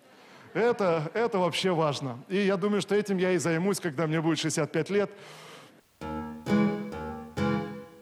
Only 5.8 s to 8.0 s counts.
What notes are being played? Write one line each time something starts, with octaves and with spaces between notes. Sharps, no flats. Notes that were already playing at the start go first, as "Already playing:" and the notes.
D#2
C#3 E3 G#3
D#2
C#3 E3 G#3